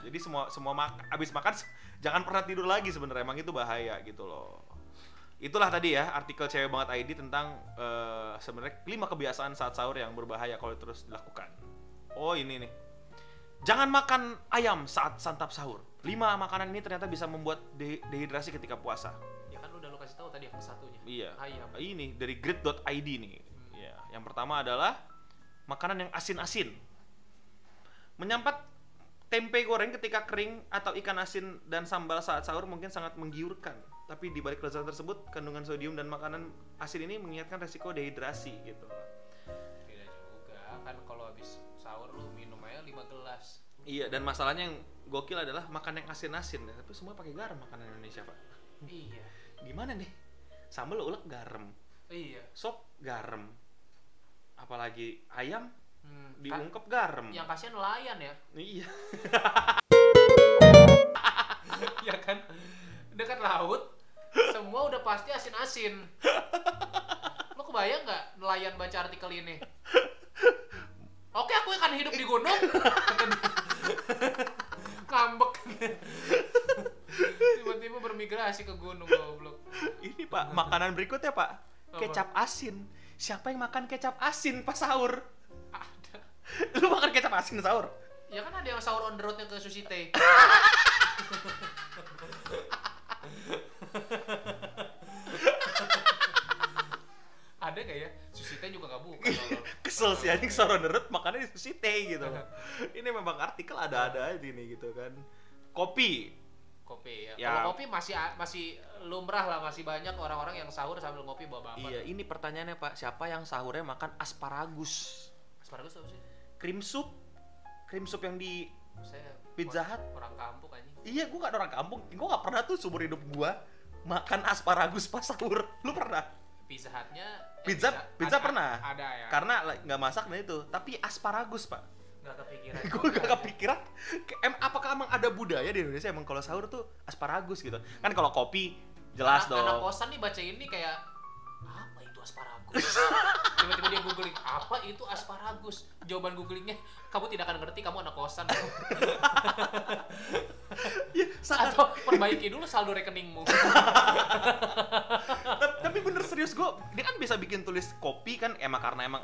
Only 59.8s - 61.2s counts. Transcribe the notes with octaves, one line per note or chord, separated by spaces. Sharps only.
A#4 C5
A4 B4
C5
B4 C#5
E2 C#3 F#3 A#3 D#5
D5
C#5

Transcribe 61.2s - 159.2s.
ya kan? Dekat laut semua udah pasti asin-asin. Lo kebayang nggak nelayan baca artikel ini? Oke, aku akan hidup di gunung. Ngambek. Tiba-tiba bermigrasi ke gunung goblok. Ini Pak, makanan berikutnya Pak. Kecap asin. Siapa yang makan kecap asin pas sahur? Ada. Lu makan kecap asin sahur? Ya kan ada yang sahur on the road yang ke sushi teh. ada nggak ya teh juga nggak buka kalau Kesel sih anjing soro neret makannya di sushi teh gitu. ini memang artikel ada-ada aja ini gitu kan. Kopi. kopi ya. Ya. Kalau kopi masih masih lumrah lah, masih banyak orang-orang yang sahur sambil ngopi bawa bapak. Iya, ini pertanyaannya Pak, siapa yang sahurnya makan asparagus? Asparagus apa sih? Krim sup? Krim sup yang di Saya Pizza orang- Hut? Orang kampung anjing. Iya, gua gak orang kampung. Gua gak pernah tuh seumur hidup gua makan asparagus pas sahur. Lu pernah? Pizza Hut-nya eh, Pizza, pizza ada- pernah. Ada ya. Karena nggak masak nah itu. Tapi asparagus, Pak. nggak kepikiran. gue gak kepikiran ke- em, apakah emang ada budaya di Indonesia emang kalau sahur tuh asparagus gitu kan kalau kopi jelas anak, dong Anak kosan nih baca ini kayak apa itu asparagus? Tiba-tiba dia googling apa itu asparagus? Jawaban googlingnya kamu tidak akan ngerti kamu anak kosan. ya, sangat Atau perbaiki dulu saldo rekeningmu. Ta- tapi bener serius gue dia kan bisa bikin tulis kopi kan emang karena emang